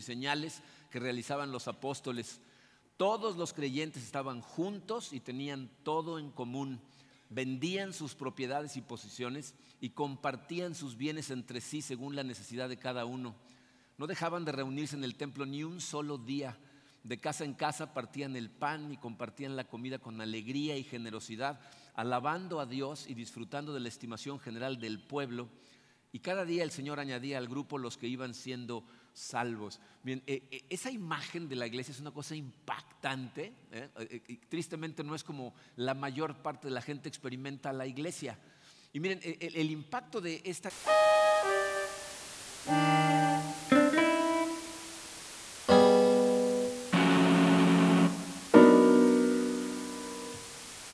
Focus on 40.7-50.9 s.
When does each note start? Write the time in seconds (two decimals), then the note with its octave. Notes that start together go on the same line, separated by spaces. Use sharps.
40.87 D#5 G#5
41.45 G4 D5
42.68 D#3 D4 G5
43.72 C4 D4
43.93 D#4 E4
45.69 B2 G3 G#4
46.94 F3 F#3 A3 C#4 D#4 F#4
48.54 F#3 B3 D4 D#4 A#4